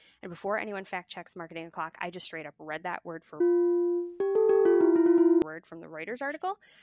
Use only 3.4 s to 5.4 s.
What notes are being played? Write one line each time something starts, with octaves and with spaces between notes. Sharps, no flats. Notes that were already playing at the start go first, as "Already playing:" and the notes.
Already playing: F4
G4
A4
G4
F4
E4
E4
F4
E4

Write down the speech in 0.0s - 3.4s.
And before anyone fact checks Marketing O'Clock, I just straight up read that word for